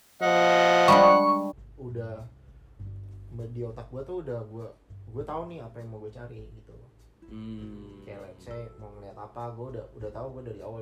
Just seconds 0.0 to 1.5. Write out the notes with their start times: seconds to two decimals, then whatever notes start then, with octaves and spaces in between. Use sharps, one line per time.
0.22 F3 D#5 F#5
0.88 G3 G#3 D4 C#6